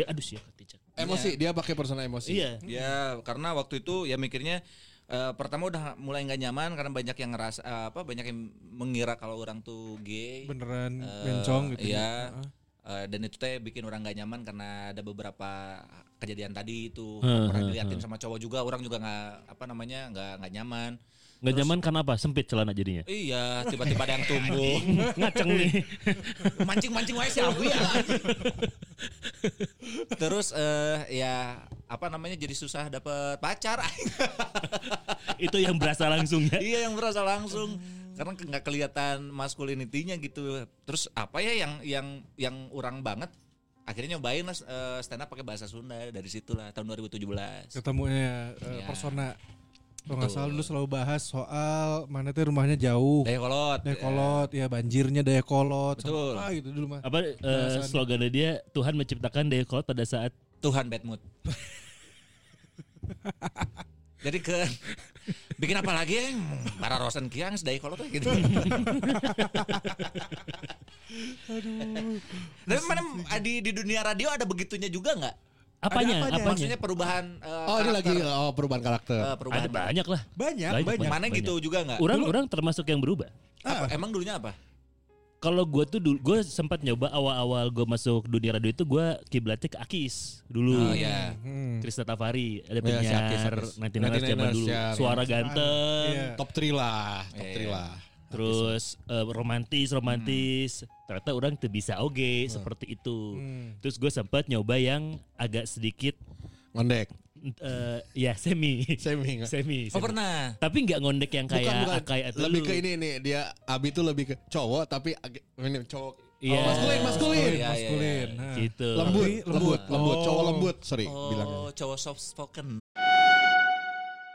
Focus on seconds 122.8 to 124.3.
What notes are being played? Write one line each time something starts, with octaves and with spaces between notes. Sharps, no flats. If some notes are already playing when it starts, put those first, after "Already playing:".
F#5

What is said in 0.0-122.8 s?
Aduh sih. Emosi dia pakai persona emosi. Iya. Ya, karena waktu itu ya mikirnya eh, pertama udah mulai nggak nyaman karena banyak yang ngerasa eh, apa banyak yang mengira kalau orang tuh gay. beneran Eh, bencong gitu. Iya. Heeh. Eh, dan itu teh bikin orang gak nyaman karena ada beberapa kejadian tadi itu Hmm, pernah diliatin sama cowok juga orang juga nggak apa namanya nggak nggak nyaman Nggak nyaman karena apa? Sempit celana jadinya. iya tiba-tiba ada yang tumbuh Ngaceng nih. mancing mancing wae sih aku ya terus eh ya apa namanya jadi susah dapet pacar Itu yang berasa langsung ya. iya yang berasa langsung karena nggak kelihatan masculinity-nya gitu terus apa ya yang yang yang orang banget akhirnya nyobain lah eh, stand up pakai bahasa Sunda dari situlah tahun 2017 Ketemunya eh, Iya. persona. Kalau nggak salah dulu selalu bahas soal mana tuh rumahnya jauh. Daya kolot Daya kolot, ya banjirnya daya kolot. sama Betul. apa gitu dulu mah. Apa eh, slogannya dia Tuhan menciptakan daya kolot pada saat Tuhan bad mood jadi ke bikin apa lagi ya para rosen kiang sedaya kolot we, gitu tapi mana di di dunia radio ada begitunya juga nggak apanya? apanya? apanya? maksudnya perubahan eh, Oh ini lagi oh perubahan karakter. eh, perubahan Ada banyak lah. Banyak, Banyak, banyak. mana gitu juga nggak Orang orang termasuk yang berubah. Apa? emang dulunya apa Kalau gue tuh dulu, gue sempat nyoba awal-awal gue masuk dunia radio itu gue kiblatnya ke Akis dulu. Oh ya. Krista Tavari ada iya, si penyiar Akis, Akis. 99ers zaman 99ers, dulu. ya, Suara ganteng. Iya. Top 3 lah, top 3 Iya. lah. Terus eh, romantis romantis ternyata orang tuh bisa oge seperti itu. Terus gue sempat nyoba yang agak sedikit Ngondek. eh, ya semi Semi, nggak? semi. Oh semi. pernah. Tapi nggak ngondek yang kayak bukan, bukan. kayak itu lebih ke ini nih dia Abi tuh lebih ke cowok tapi agak ini cowok Iya. maskulin maskulin Oh, iya, Maskulin. iya, Nah. gitu. lembut lembut lembut. lembut cowok Oh. lembut sorry Oh, bilangnya cowok soft spoken.